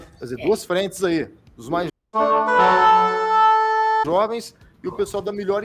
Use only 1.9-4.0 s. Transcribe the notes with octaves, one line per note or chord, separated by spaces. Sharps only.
A3 D4
B4
F#3 A4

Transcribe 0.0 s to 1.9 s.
Quer dizer, é. duas frentes aí, os mais